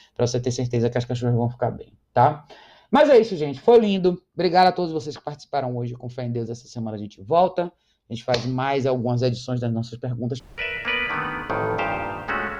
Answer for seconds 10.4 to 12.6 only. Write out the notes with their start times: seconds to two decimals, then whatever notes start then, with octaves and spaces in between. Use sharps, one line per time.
10.58 A#4 B4 D5 E5
10.85 A#3 B3 B4 D5
11.10 D3 D#3 G3 A3 B3
11.50 A1 F2 A2 D#3
11.78 G2 A#2 D#3 G4 C5 F5
12.28 A#2 G#3 A3 C#4 F#4